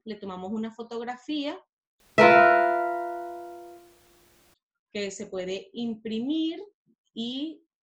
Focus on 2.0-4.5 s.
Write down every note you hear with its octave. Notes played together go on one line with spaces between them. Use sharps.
F4 A#4 B4 E5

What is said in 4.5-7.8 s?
que se puede imprimir y